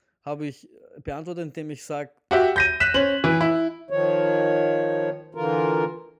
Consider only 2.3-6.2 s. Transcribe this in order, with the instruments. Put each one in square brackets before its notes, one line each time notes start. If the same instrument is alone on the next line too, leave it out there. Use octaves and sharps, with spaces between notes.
[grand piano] F#4 G4 E5
G6 A#6 D#7
F#6 B6 E7
C#4 C5 F#7
E3
E4
[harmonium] D#3 F3 C#5
D3 E3 F4 A#4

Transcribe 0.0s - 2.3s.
habe ich äh, beantwortet, indem ich sage,